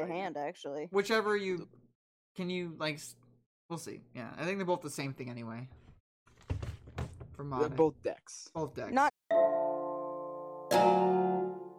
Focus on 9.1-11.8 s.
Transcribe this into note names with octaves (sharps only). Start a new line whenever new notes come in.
D3 F3 E5
D2 F#3 F4 D5 G#5 A#5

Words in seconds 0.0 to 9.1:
of hand, actually. Whichever you can you like we'll see. Yeah, I think they're both the same thing anyway. For They're mod both decks. both decks. Not